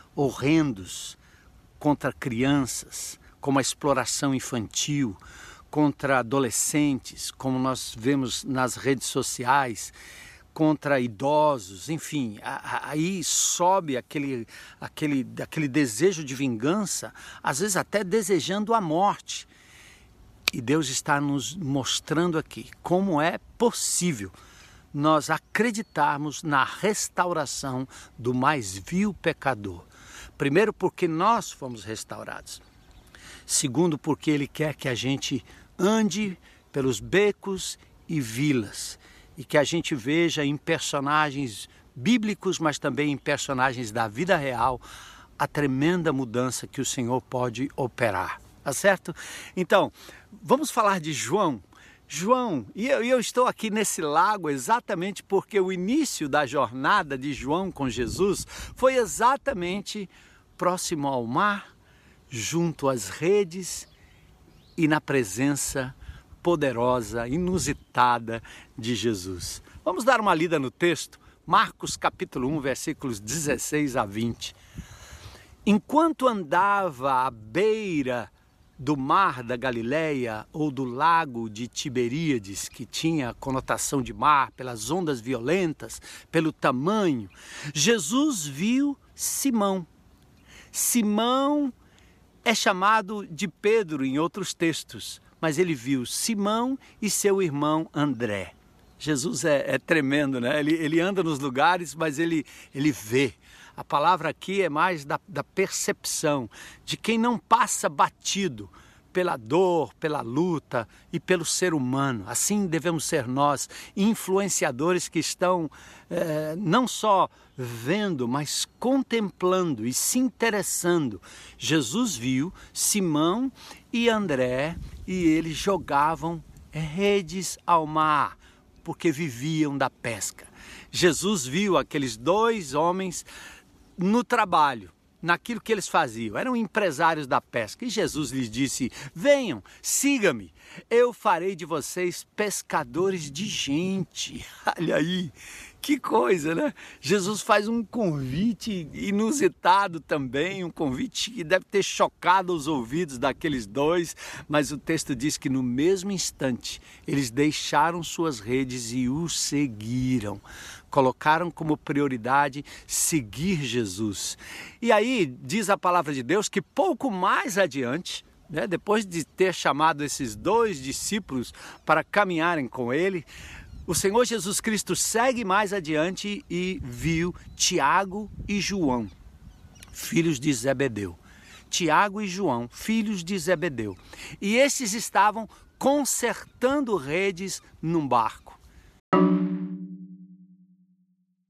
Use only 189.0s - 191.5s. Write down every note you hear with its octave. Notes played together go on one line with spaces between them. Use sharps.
F3 F#3 D4 D#4 F#4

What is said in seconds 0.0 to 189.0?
horrendos contra crianças, como a exploração infantil, contra adolescentes, como nós vemos nas redes sociais, contra idosos, enfim, aí sobe aquele, aquele, aquele desejo de vingança, às vezes até desejando a morte. E Deus está nos mostrando aqui como é possível nós acreditarmos na restauração do mais vil pecador. Primeiro, porque nós fomos restaurados. Segundo, porque Ele quer que a gente ande pelos becos e vilas e que a gente veja em personagens bíblicos, mas também em personagens da vida real, a tremenda mudança que o Senhor pode operar. Tá certo? Então, vamos falar de João. João, e eu, eu, estou aqui nesse lago exatamente porque o início da jornada de João com Jesus foi exatamente próximo ao mar, junto às redes e na presença poderosa, inusitada de Jesus. Vamos dar uma lida no texto, Marcos capítulo 1, versículos 16 a 20. Enquanto andava à beira do mar da Galileia ou do lago de Tiberíades, que tinha conotação de mar pelas ondas violentas, pelo tamanho, Jesus viu Simão, Simão é chamado de Pedro em outros textos, mas ele viu Simão e seu irmão André. Jesus é, é tremendo, né? Ele, ele anda nos lugares, mas ele, ele vê. A palavra aqui é mais da, da percepção, de quem não passa batido pela dor, pela luta e pelo ser humano. Assim devemos ser nós, influenciadores que estão é, não só vendo, mas contemplando e se interessando. Jesus viu Simão e André e eles jogavam redes ao mar, porque viviam da pesca. Jesus viu aqueles dois homens no trabalho naquilo que eles faziam. Eram empresários da pesca. E Jesus lhes disse: Venham, siga-me, eu farei de vocês pescadores de gente. Olha aí, que coisa, né? Jesus faz um convite inusitado também, um convite que deve ter chocado os ouvidos daqueles dois, mas o texto diz que no mesmo instante eles deixaram suas redes e o seguiram. Colocaram como prioridade seguir Jesus. E aí diz a palavra de Deus que pouco mais adiante, né, depois de ter chamado esses dois discípulos para caminharem com ele, o Senhor Jesus Cristo segue mais adiante e viu Tiago e João, filhos de Zebedeu. Tiago e João, filhos de Zebedeu. E esses estavam consertando redes num barco.